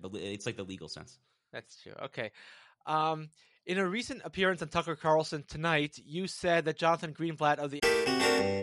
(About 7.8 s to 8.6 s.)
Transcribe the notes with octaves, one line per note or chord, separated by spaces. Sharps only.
A3 A#3 D#4 E4 G4
C3 F#4
A3 C4 D4 F#4 A#4
G2